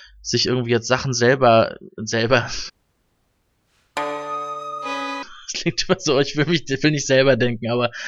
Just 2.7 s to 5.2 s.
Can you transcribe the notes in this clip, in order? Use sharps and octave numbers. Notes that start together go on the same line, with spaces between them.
D3 D#6
C#4 B4